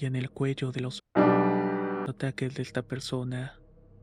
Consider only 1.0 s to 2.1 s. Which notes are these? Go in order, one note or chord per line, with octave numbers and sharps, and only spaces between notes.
B1 B2 G3 D4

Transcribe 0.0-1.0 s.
y en el cuello de los